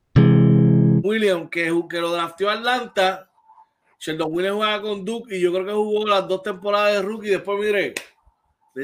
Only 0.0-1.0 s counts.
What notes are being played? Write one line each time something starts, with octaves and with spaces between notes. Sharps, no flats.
C3 E3 G#3